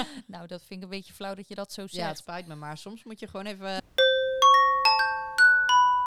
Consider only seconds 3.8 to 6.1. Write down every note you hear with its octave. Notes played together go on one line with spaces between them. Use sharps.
C5
C#6
A#6
A5
G6
F#6
B5